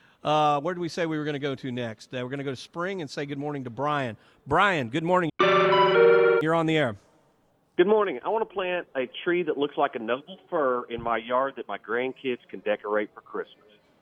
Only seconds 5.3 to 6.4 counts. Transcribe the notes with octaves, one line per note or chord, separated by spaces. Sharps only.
F#4 G4 D5 D6
B5
A#4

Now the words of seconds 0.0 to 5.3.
Uh, where did we say we were going to go to next? Uh, we're going to go to Spring and say good morning to Brian. Brian, good morning.